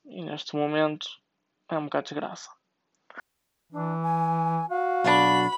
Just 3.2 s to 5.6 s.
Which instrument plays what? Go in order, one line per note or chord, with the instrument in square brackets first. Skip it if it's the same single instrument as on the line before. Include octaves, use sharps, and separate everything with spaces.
[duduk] E3 [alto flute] D4
[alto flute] G#5
[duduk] F#4 [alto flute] F5
[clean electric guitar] B1 D4 [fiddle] B5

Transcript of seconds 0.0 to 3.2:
E neste momento é um bocado de desgraça.